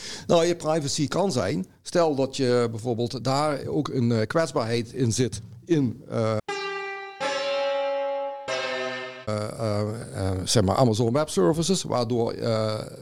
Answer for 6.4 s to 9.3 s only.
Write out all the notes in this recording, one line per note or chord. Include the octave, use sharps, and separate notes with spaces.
G4
C4 C#4 C#5
B2 C5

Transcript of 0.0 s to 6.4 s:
Nou, je privacy kan zijn. Stel dat je bijvoorbeeld daar ook een eh, kwetsbaarheid in zit in eh,